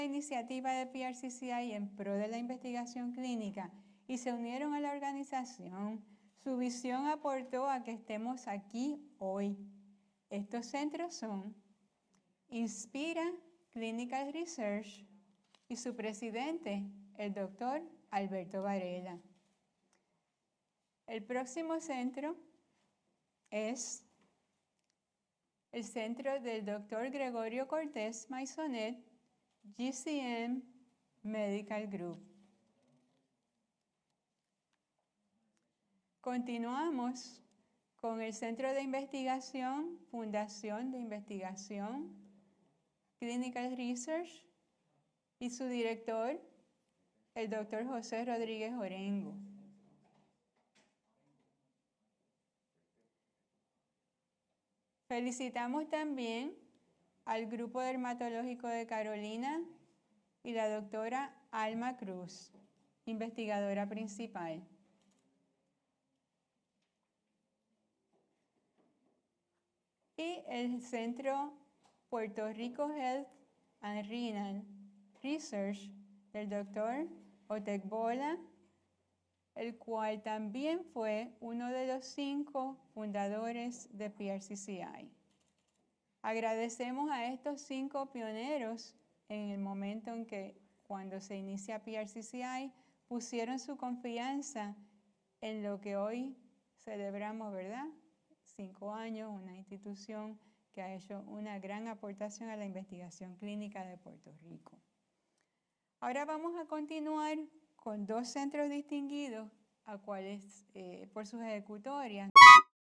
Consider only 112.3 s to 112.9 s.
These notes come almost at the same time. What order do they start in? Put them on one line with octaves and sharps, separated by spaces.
C#6 B5 D#6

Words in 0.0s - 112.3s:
iniciativa de PRCCI en pro de la investigación clínica y se unieron a la organización. Su visión aportó a que estemos aquí hoy. Estos centros son Inspira Clinical Research y su presidente, el doctor Alberto Varela. El próximo centro es el centro del doctor Gregorio Cortés Maisonet, GCM Medical Group. Continuamos con el Centro de Investigación, Fundación de Investigación, Clinical Research y su director, el doctor José Rodríguez Orengo. Felicitamos también al Grupo Dermatológico de Carolina y la doctora Alma Cruz, investigadora principal. Y el Centro Puerto Rico Health and Renal Research del doctor Otec Bola, el cual también fue uno de los cinco fundadores de PRCCI. Agradecemos a estos cinco pioneros en el momento en que cuando se inicia PRCCI pusieron su confianza en lo que hoy celebramos, ¿verdad? Cinco años, una institución que ha hecho una gran aportación a la investigación clínica de Puerto Rico. Ahora vamos a continuar con dos centros distinguidos a cuales eh, por sus ejecutorias